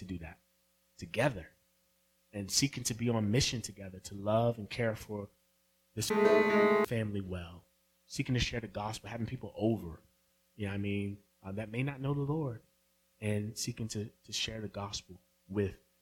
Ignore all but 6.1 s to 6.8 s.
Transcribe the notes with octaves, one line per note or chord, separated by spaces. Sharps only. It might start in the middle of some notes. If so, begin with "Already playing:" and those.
Already playing: G#3 A3
A3
G#3